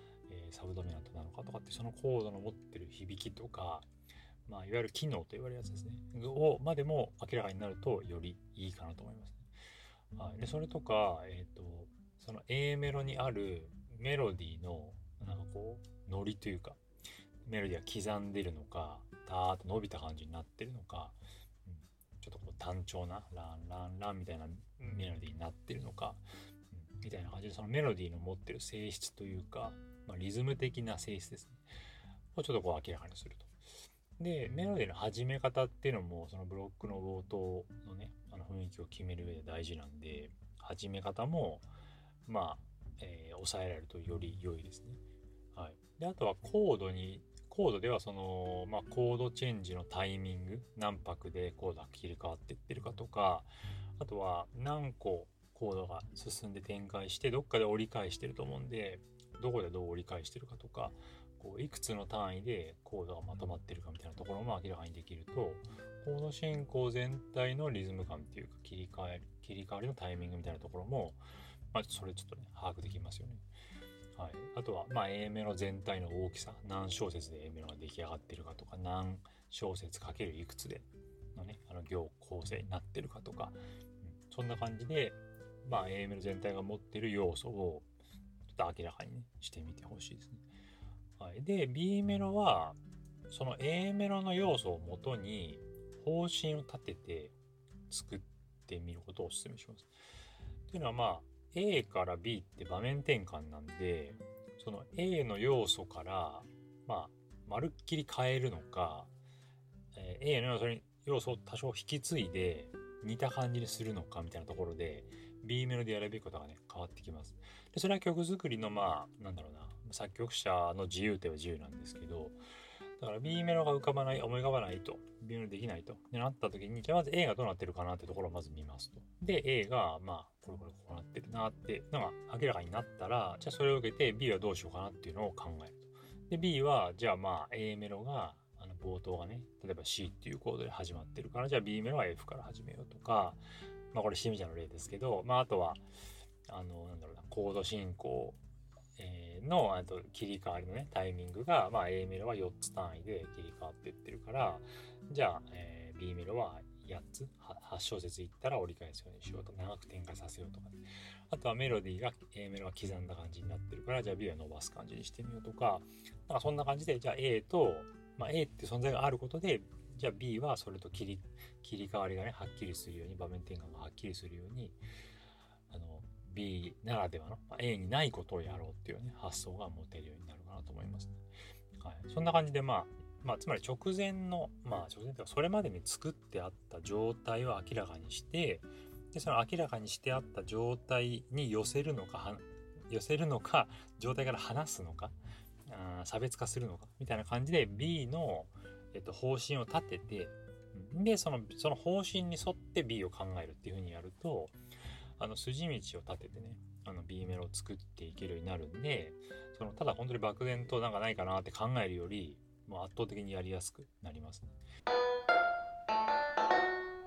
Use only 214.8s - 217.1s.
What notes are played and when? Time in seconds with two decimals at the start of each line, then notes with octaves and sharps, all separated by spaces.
214.87 B3
215.29 F5
215.88 A3
216.08 D4
216.37 A3
216.51 F#4